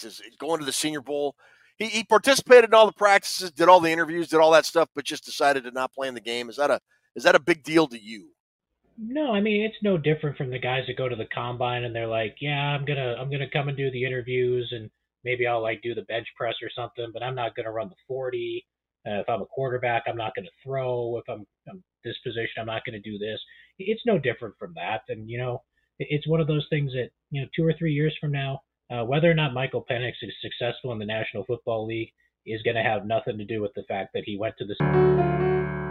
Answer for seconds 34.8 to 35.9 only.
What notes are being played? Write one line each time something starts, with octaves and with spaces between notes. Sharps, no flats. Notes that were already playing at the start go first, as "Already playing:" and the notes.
Already playing: D2 D3 F#3
F#4
F4
F#4